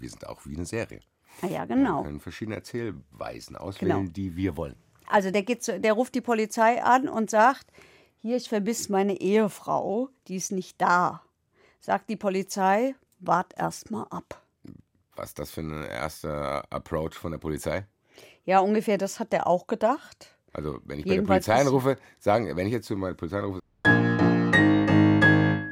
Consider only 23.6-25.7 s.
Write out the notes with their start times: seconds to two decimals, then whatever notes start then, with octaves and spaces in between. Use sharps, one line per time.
23.85 A#1 A#2 G#6
24.19 A#1 A#2
24.53 G#1 G#2 D#3 A#6
24.88 G#1 G#2 D#3
25.21 G#1 G#2 D#3 G#6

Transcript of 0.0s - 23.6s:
Wir sind auch wie eine Serie. Ah ja, Wir genau. können verschiedene Erzählweisen auswählen, Genau. die wir wollen. Also der, geht zu, der ruft die Polizei an und sagt, hier, ich vermisse meine Ehefrau, die ist nicht da. Sagt die Polizei, wart erst mal ab. Was ist das für ein erster Approach von der Polizei? Ja, ungefähr das hat er auch gedacht. Also, wenn ich bei der Polizei anrufe, sagen, wenn ich jetzt zu meiner Polizei anrufe,